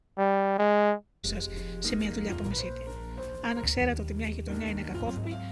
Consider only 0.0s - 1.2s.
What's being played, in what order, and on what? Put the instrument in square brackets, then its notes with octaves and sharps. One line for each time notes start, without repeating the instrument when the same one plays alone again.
[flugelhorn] G3
G#3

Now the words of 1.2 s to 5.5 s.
σας σε μια δουλειά που μισείτε. Αν ξέρετε ότι μια γειτονιά είναι κακόφημη,